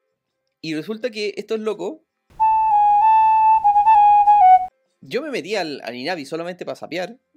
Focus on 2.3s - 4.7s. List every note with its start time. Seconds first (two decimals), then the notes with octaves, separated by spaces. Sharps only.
2.39 A5
2.71 G#5
3.01 A5
3.63 G#5
3.74 G#5
3.85 A5
3.94 G#5
4.25 G#5
4.41 F#5